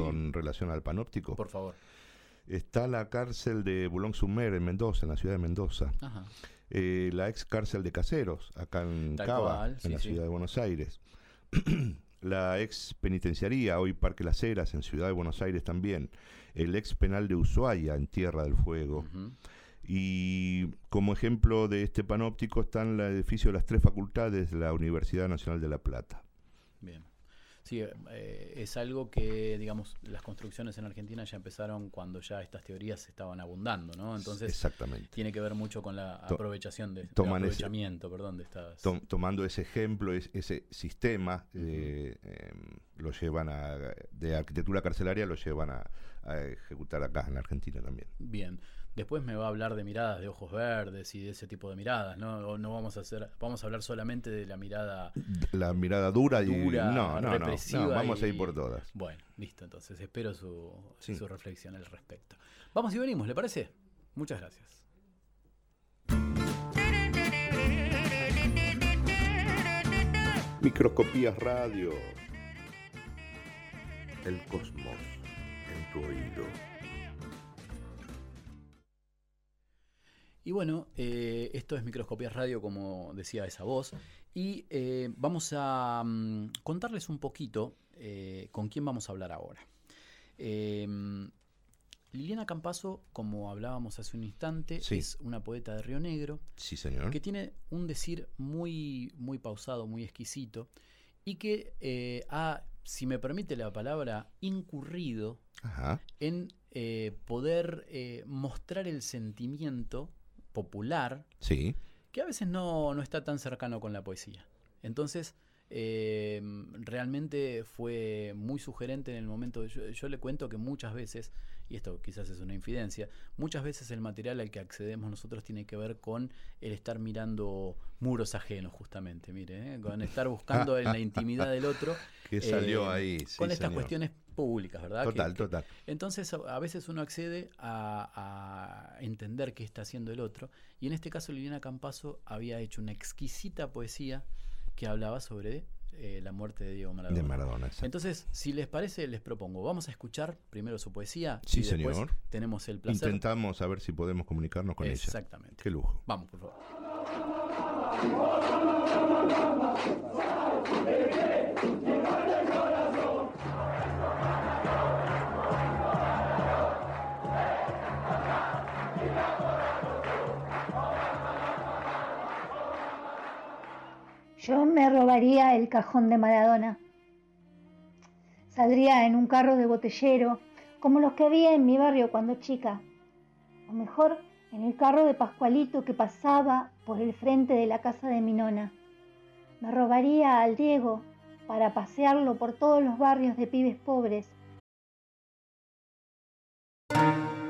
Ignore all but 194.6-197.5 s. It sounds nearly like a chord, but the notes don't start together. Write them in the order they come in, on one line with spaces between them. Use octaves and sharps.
D4 D#3 D#4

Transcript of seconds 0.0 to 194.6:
con relación al panóptico? Por favor. Está la cárcel de Boulogne-sur-Mer en Mendoza, en la ciudad de Mendoza. Ajá. Eh, la ex cárcel de Caseros, acá en Tal Cava, cual, en la sí. ciudad de Buenos Aires. la ex penitenciaría, hoy Parque Las Heras, en Ciudad de Buenos Aires también. El ex penal de Ushuaia, en Tierra del Fuego. Y como ejemplo de este panóptico está en el edificio de las tres facultades de la Universidad Nacional de La Plata. Bien. Sí, eh, es algo que, digamos, las construcciones en Argentina ya empezaron cuando ya estas teorías estaban abundando, ¿no? Entonces, Exactamente. tiene que ver mucho con la aprovechación de, de toman ese- aprovechamiento, perdón, de estas. Tom- tomando ese ejemplo, es- ese sistema, eh, em, lo llevan a, de arquitectura carcelaria, lo llevan a, a ejecutar acá en la Argentina también. Bien. Después me va a hablar de miradas de ojos verdes y de ese tipo de miradas, ¿no? No vamos a hacer, vamos a hablar solamente de la mirada La mirada dura y... dura, no, no, no, represiva. no, vamos a y- ir por todas. Bueno, listo, entonces espero su, Sí. su reflexión al respecto. Vamos y venimos, ¿le parece? Muchas gracias. Microscopías Radio. El cosmos en tu oído. Y bueno, eh, esto es Microscopías Radio, como decía esa voz. Y eh, vamos a mm, contarles un poquito eh, con quién vamos a hablar ahora. Liliana Campazo, como hablábamos hace un instante, Sí. es una poeta de Río Negro Sí, señor. que tiene un decir muy, muy pausado, muy exquisito, y que ha, si me permite la palabra, incurrido Ajá. en eh, poder eh, mostrar el sentimiento popular Sí. que a veces no, no está tan cercano con la poesía. Entonces, eh, realmente fue muy sugerente en el momento. Yo, yo le cuento que muchas veces, y esto quizás es una infidencia, muchas veces el material al que accedemos nosotros tiene que ver con el estar mirando muros ajenos, justamente, mire, ¿eh? con estar buscando en la intimidad del otro. Que salió eh, ahí, sí, con estas señor. cuestiones públicas, ¿verdad? Que- Total, que- total. entonces a veces uno accede a, a entender qué está haciendo el otro y en este caso Liliana Campazo había hecho una exquisita poesía que hablaba sobre eh, la muerte de Diego Maradona. De Maradona, exacto. Entonces, si les parece, les propongo, vamos a escuchar primero su poesía Sí, y después señor. tenemos el placer. Intentamos a ver si podemos comunicarnos con ella. Exactamente. Qué lujo. Vamos, por favor. Yo me robaría el cajón de Maradona. Saldría en un carro de botellero, como los que había en mi barrio cuando chica. O mejor, en el carro de Pascualito que pasaba por el frente de la casa de mi nona. Me robaría al Diego para pasearlo por todos los barrios de pibes pobres,